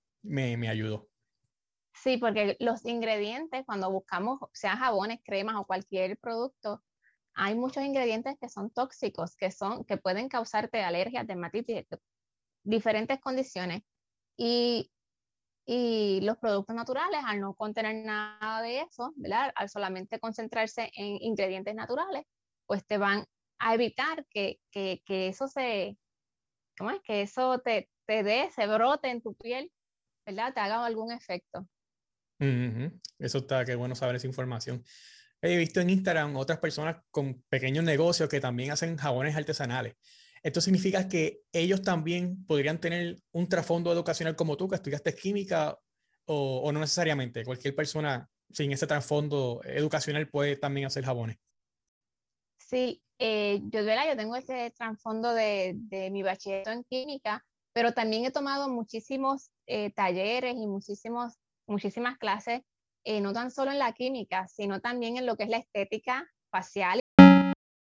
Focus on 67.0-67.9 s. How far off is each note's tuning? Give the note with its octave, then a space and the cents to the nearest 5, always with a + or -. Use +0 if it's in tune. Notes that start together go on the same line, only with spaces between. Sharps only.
F#3 +0 C#4 +0